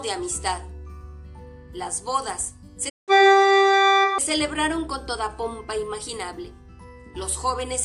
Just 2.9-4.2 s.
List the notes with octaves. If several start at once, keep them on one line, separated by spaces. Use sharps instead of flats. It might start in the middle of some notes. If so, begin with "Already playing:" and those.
G4 D6